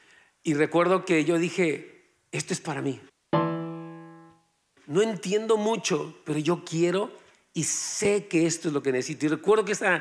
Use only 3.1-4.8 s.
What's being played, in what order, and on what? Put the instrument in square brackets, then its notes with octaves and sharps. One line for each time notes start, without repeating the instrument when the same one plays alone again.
[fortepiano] E3 D5 A5 C6